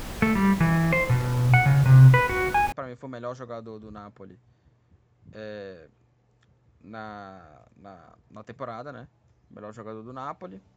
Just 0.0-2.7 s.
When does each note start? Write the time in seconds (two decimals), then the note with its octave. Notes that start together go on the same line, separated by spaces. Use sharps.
0.22 A3
0.35 G3
0.60 E3
0.93 C5
1.09 B2
1.54 F#5
1.66 C#3
1.86 C3
2.14 B4
2.29 F#4
2.54 G#5